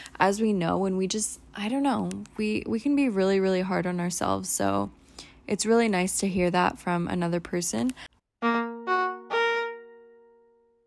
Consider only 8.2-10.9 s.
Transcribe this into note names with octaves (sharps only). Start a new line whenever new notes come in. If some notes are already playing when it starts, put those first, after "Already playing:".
A#3
F#4
A#4